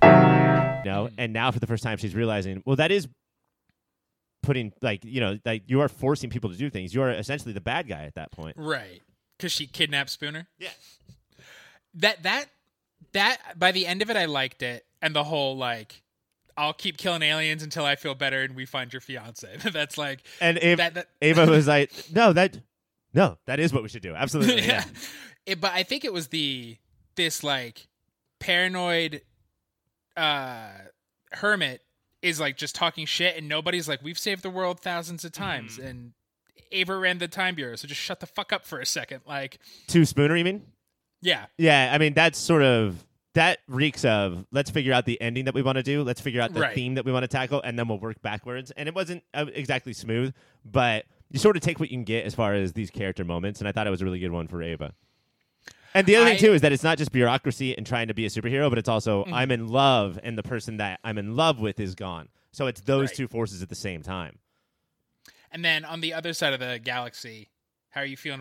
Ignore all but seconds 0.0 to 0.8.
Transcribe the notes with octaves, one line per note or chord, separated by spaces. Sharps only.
C3 D#3 F#3 E5